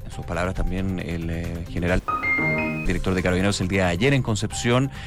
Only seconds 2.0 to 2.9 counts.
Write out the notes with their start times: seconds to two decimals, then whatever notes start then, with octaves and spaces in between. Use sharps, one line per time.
2.08 D#6
2.23 C7
2.38 D#2 D#3 A#3 D#4 C7
2.58 D#7